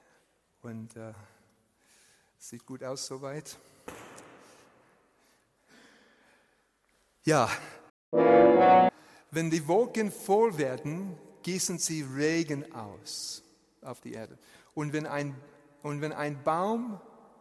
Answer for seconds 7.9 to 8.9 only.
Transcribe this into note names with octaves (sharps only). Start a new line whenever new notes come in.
E3 A#3 C#4 F4 D5
G#2 B2 F#3